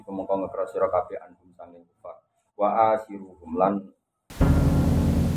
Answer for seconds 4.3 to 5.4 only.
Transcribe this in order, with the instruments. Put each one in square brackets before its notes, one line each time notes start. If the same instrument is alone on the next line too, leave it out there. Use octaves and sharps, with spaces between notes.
[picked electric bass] F1 D#2 C#3